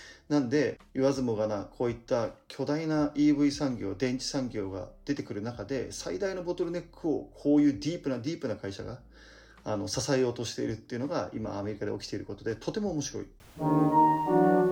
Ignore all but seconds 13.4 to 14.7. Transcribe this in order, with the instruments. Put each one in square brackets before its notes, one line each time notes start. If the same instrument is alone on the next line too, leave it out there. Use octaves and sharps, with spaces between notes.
[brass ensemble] D#2 D3 D#3
D#4 A#5
E3 F#3 D4 F#4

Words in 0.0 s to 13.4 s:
なんで、言わずもがな、こういった巨大な EV 産業、電池産業が出てくる中で、最大のボトルネックを、こういうディープなディープな会社が、あの、支えようとしているっていうのが、今アメリカで起きていることで、とても面白い。